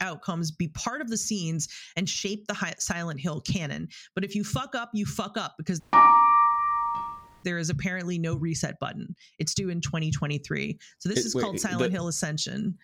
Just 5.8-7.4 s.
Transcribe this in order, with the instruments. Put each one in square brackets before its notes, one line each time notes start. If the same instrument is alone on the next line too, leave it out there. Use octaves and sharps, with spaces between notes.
[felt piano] A#5 D6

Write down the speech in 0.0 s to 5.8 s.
outcomes, be part of the scenes, and shape the hi- Silent Hill canon. But if you fuck up, you fuck up because